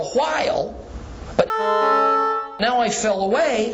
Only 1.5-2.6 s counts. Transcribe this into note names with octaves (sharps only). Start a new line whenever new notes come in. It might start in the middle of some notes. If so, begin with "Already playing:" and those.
Already playing: A4
G#3
C#4